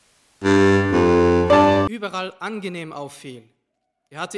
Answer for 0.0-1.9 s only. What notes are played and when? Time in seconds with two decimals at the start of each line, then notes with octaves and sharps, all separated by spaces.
0.44 G2
0.92 F2
1.50 G2 D5 A5